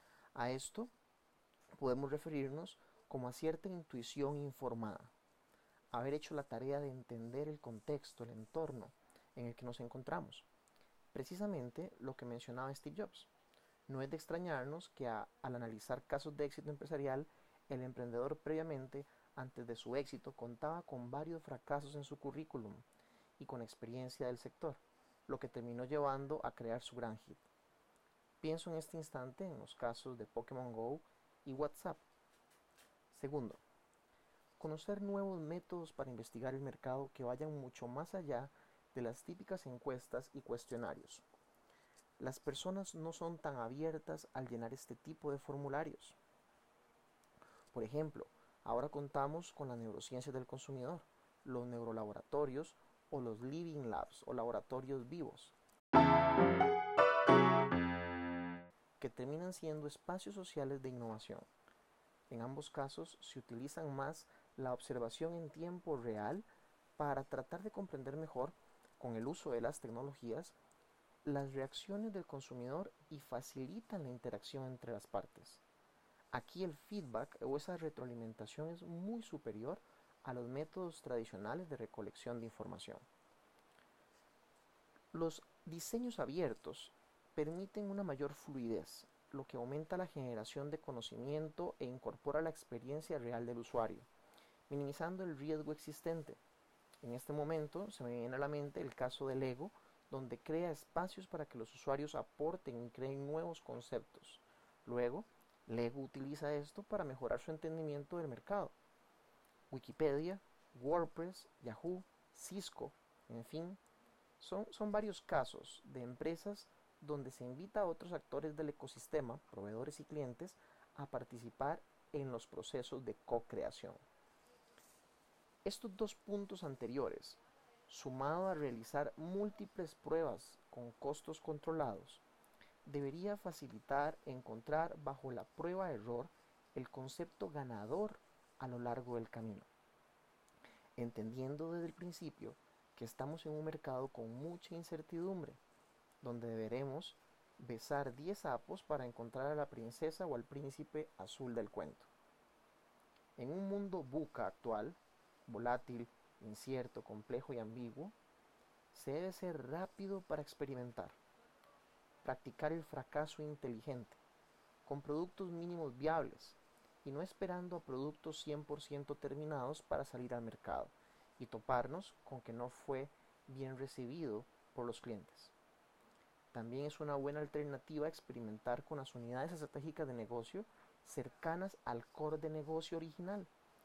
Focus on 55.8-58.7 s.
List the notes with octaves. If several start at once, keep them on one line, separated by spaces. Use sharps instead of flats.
E2 C#3 E4 E5 A5
F#2 F3 G3
G#4 F#5
B4 D5 E5 C#6 E6
C3 F#3 E4 G#4 C#6 F#6
F2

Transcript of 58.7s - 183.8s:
que terminan siendo espacios sociales de innovación. En ambos casos se utilizan más la observación en tiempo real para tratar de comprender mejor, con el uso de las tecnologías, las reacciones del consumidor y facilitan la interacción entre las partes. Aquí el feedback o esa retroalimentación es muy superior a los métodos tradicionales de recolección de información. Los diseños abiertos permiten una mayor fluidez, lo que aumenta la generación de conocimiento e incorpora la experiencia real del usuario, minimizando el riesgo existente. En este momento se me viene a la mente el caso del ego, donde crea espacios para que los usuarios aporten y creen nuevos conceptos. Luego, Lego utiliza esto para mejorar su entendimiento del mercado. Wikipedia, WordPress, Yahoo, Cisco, en fin, son, son varios casos de empresas donde se invita a otros actores del ecosistema, proveedores y clientes, a participar en los procesos de co-creación. Estos dos puntos anteriores sumado a realizar múltiples pruebas con costos controlados, debería facilitar encontrar bajo la prueba-error el concepto ganador a lo largo del camino, entendiendo desde el principio que estamos en un mercado con mucha incertidumbre, donde deberemos besar 10 sapos para encontrar a la princesa o al príncipe azul del cuento. En un mundo buca actual, volátil, incierto, complejo y ambiguo, se debe ser rápido para experimentar, practicar el fracaso inteligente, con productos mínimos viables y no esperando a productos 100% terminados para salir al mercado y toparnos con que no fue bien recibido por los clientes. También es una buena alternativa experimentar con las unidades estratégicas de negocio cercanas al core de negocio original.